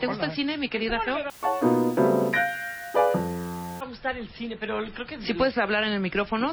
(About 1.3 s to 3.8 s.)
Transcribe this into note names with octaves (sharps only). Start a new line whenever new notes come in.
C#5 F#5 A5 C#6
B2 A#3 B3 D#4 F4
C#3 F#3 G3 A3 B3 C4
F5 F#6 G6 A6 A#6 D7
G#4 B4 D5 F5 G#5
F2